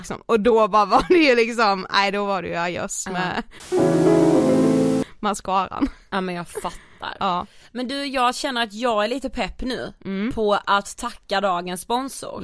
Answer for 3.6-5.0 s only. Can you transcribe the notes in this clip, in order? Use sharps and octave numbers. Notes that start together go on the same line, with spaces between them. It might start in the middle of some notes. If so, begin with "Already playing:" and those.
F#4
E2 C#3 E3 C#4 E4
D#4 F#4
E4 G#4
D#4 F#4
A2 E3 C4
C4
A3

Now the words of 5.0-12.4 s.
mascaran. Ja men jag fattar. Ja. Men du jag känner att jag är lite pepp nu på att tacka dagens sponsor.